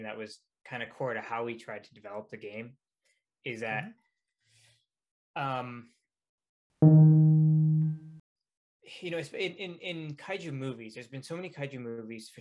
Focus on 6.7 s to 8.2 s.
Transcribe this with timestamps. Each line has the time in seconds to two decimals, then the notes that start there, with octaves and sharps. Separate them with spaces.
6.82 D#3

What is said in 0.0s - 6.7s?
that was kind of core to how we tried to develop the game, is that, um,